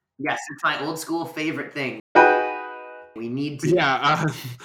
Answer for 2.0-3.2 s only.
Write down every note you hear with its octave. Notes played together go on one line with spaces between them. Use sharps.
D#4 F#4 G#4 B4 G5